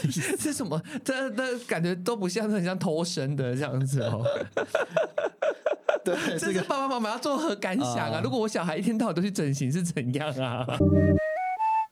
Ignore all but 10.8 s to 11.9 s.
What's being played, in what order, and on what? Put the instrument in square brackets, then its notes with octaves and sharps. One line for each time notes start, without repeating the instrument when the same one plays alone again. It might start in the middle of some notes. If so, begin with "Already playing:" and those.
Already playing: [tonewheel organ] F#2 D#3 G3 D4
[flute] D#5
D#5
F#5
A5